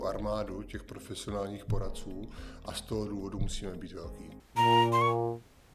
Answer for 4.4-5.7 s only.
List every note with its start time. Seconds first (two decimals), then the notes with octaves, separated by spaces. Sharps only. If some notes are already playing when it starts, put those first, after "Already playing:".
4.56 A#2 A#5
4.92 C6
5.01 C#6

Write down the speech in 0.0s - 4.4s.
armádu těch profesionálních poradců a z toho důvodu musíme být velký.